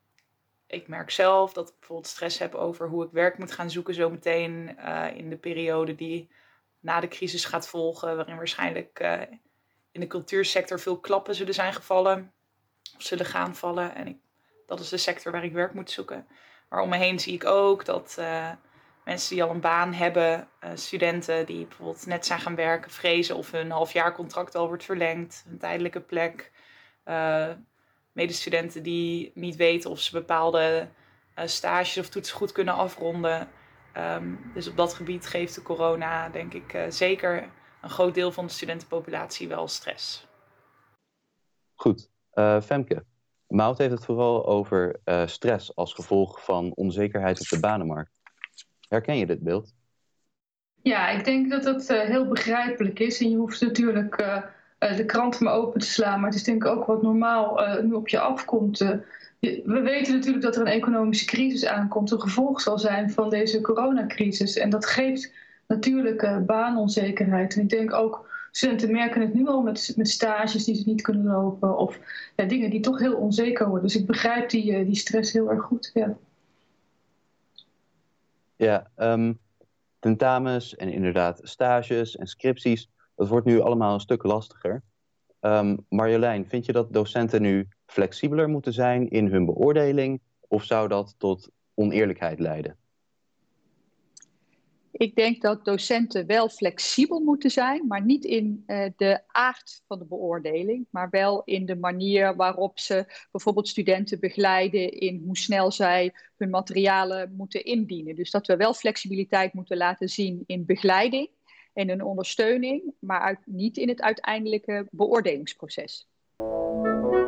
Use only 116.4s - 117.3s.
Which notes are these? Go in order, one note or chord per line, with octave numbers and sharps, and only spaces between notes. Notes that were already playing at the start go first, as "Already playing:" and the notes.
Already playing: A2
E3
A3
C#2 A4
B2
F#4